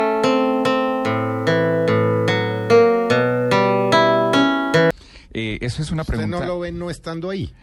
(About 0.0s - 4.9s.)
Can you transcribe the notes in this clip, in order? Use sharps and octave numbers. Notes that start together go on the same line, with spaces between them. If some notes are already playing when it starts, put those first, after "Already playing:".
Already playing: A3 C#4
C4
C4
A2
E3
A2
F#3
A#3
B2
G3
E4
C#4
E3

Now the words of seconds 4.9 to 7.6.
Eh, eso es una Usted pregunta. no lo ve no estando ahí.